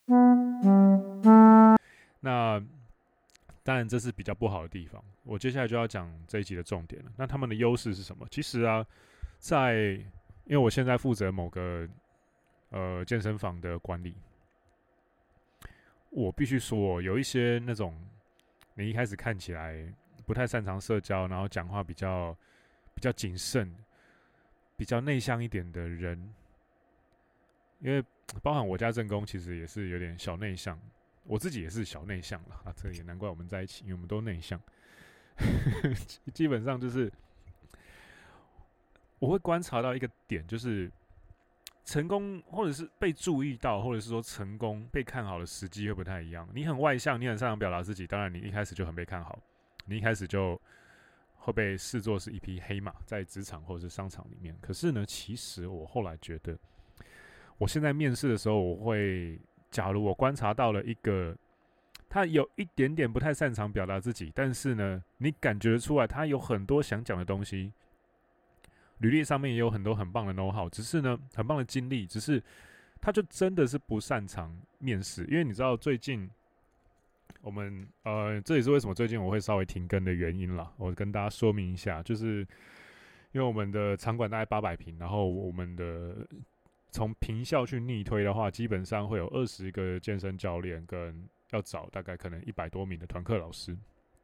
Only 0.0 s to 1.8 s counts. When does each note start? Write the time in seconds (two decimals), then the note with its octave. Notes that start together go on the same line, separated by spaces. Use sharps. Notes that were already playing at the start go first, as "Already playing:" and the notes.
0.09 B3
0.62 G3
1.24 A3